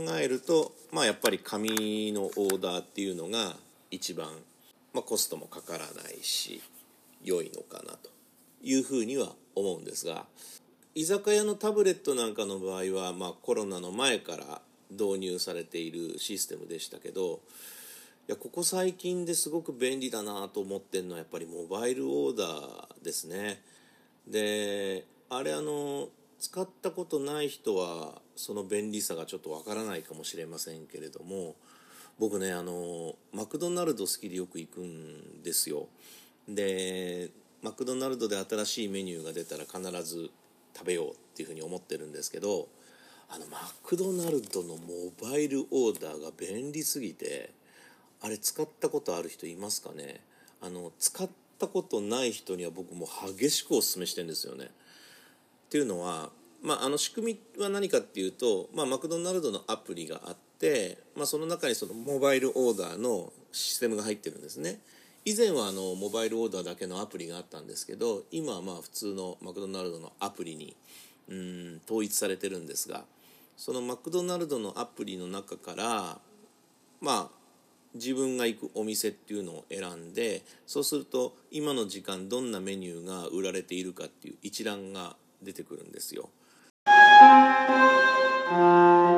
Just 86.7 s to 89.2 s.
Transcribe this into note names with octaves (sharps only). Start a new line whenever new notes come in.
G#5
C4
C5
F3